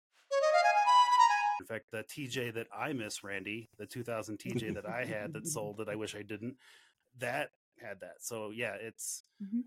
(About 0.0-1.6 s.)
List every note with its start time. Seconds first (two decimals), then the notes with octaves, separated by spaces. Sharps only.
0.31 C#5
0.41 D#5
0.53 F5
0.64 G#5
0.75 G#5
0.86 B5
1.11 B5
1.19 A#5
1.29 G#5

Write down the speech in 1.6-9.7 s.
In fact, the TJ that I miss, Randi, the 2000 TJ that I had that sold that I wish I didn't, that had that. So yeah, it's Mhm.